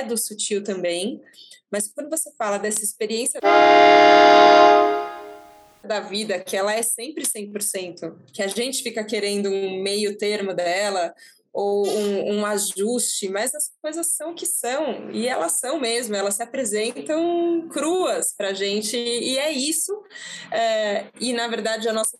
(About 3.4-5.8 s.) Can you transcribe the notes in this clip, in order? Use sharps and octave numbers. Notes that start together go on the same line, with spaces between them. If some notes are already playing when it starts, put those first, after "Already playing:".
D#4 F4 G#4